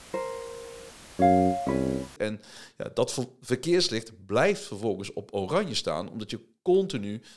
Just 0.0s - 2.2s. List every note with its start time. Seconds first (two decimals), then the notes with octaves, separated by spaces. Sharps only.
0.14 A#4 C5
1.19 F#2 C#5 F5
1.66 C2 C#4 B4